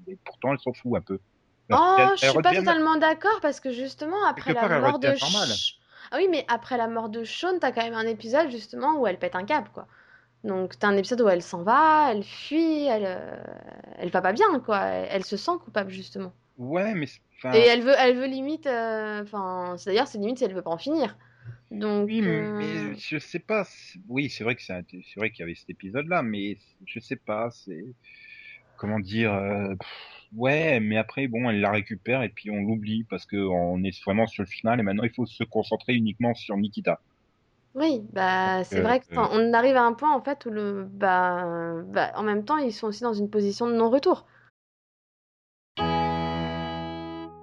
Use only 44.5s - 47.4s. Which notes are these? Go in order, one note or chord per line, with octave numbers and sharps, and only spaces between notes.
E2 E4 G#4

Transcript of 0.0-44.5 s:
Et pourtant, elle s'en fout un peu. oh, je suis pas totalement d'accord parce que justement après la mort de ah oui, mais après la mort de Sean, t'as quand même un épisode justement où elle pète un câble, quoi. Donc t'as un épisode où elle s'en va, elle fuit, elle, euh, elle va pas bien, quoi. Elle, se sent coupable justement. Ouais, mais et elle veut, elle veut limite. Euh, enfin, c'est d'ailleurs, c'est limite si elle veut pas en finir. Donc. Oui, mais, euh, je sais pas. Oui, c'est vrai que c'est, c'est vrai qu'il y avait cet épisode-là, mais je sais pas. C'est comment dire. Euh, ouais, mais après, bon, elle la récupère et puis on l'oublie parce que on est vraiment sur le final et maintenant il faut se concentrer uniquement sur Nikita. Oui, bah c'est vrai qu'on arrive à un point en fait où le bah, bah en même temps ils sont aussi dans une position de non-retour